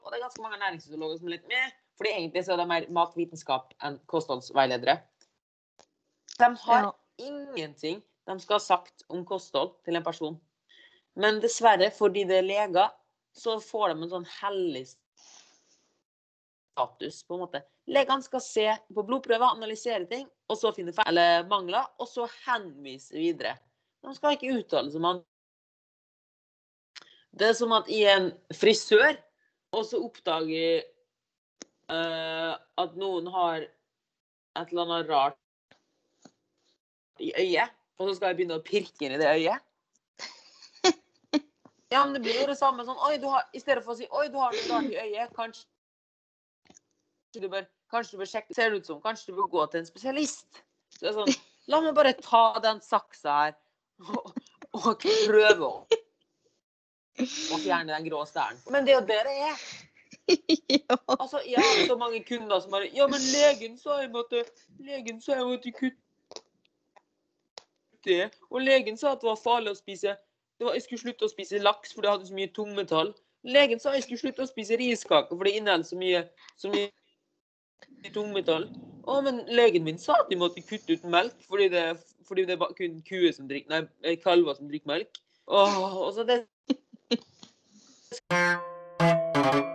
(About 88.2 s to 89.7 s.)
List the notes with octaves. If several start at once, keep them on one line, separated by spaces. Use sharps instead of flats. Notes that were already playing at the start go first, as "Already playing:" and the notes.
F3
E3
C#3
C3
C#3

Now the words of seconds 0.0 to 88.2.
og det er ganske mange næringsfysiologer som er litt med, fordi egentlig så er det mer matvitenskap enn kostholdsveiledere. De har Ja. ingenting de skal ha sagt om kosthold til en person. Men dessverre, fordi det er leger, så får de en sånn hellig status, på en måte. Legene skal se på blodprøver, analysere ting, og så finne feil eller mangler, og så henvise videre. De skal ikke uttale seg om andre. Det er som at i en frisør, og så oppdager uh, at noen har et eller annet rart i øyet, og så skal jeg begynne å pirke inn i det øyet. Ja, men det blir jo det samme sånn Oi, du har I stedet for å si Oi, du har noe rart i øyet. Kanskje du bør Kanskje du bør sjekke Ser det ut som Kanskje du bør gå til en spesialist. Så det er sånn La meg bare ta den saksa her og, og prøve å, å fjerne den grå stæren. Men det er jo det det er. ja. Altså, jeg har så mange kunder som bare Ja, men legen sa jeg måtte Legen sa jeg måtte kutte det. Og legen sa at det var farlig å spise det var, Jeg skulle slutte å spise laks, for det hadde så mye tungmetall. Legen sa jeg skulle slutte å spise riskaker, for det inneholder så mye, så mye tungmetall. Å, men legen min sa at de måtte kutte ut melk, fordi det, fordi det er kun kuer som drikker Nei, kalver som drikker melk. Åh, og så det det